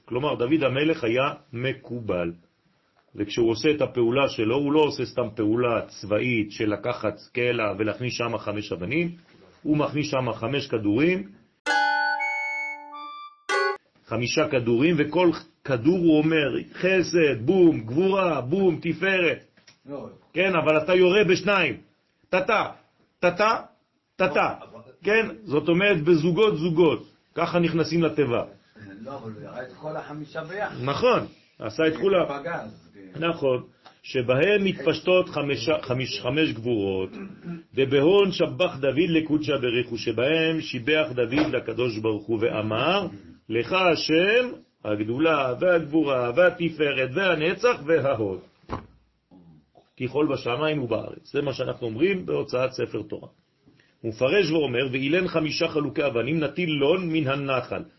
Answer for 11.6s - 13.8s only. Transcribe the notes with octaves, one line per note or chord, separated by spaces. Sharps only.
D4 G#5 F#6
C#7
D6
G4 G#4 C#5 F#6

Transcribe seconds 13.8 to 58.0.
חמישה כדורים, וכל כדור הוא אומר, חסד, בום, גבורה, בום, תפארת. לא, כן, אבל אתה יורה בשניים. טטה, טטה, טטה. כן, זאת אומרת בזוגות זוגות. ככה נכנסים לתיבה. לא, אבל הוא ירה את כל החמישה ביחד. נכון, עשה את כולם. פגז. כן. נכון, שבהם מתפשטות חמש, גבורות, ובהון שבח דוד לקודשא בריחו, שבהם שיבח דוד לקדוש ברוך הוא ואמר, לך השם הגדולה והגבורה והתפארת והנצח וההוד. ככל בשמיים ובארץ. זה מה שאנחנו אומרים בהוצאת ספר תורה. הוא מפרש ואומר, ואילן חמישה חלוקי אבנים נטיל לון מן הנחל.